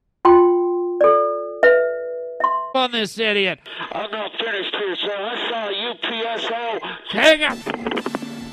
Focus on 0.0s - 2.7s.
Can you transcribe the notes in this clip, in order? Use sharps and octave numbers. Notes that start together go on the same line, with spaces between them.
F4 G5 C6
A4 D5
B4 E5
E5 C6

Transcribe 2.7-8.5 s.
on this idiot. I'm not finished here, sir. I saw a UPSO. Hang up.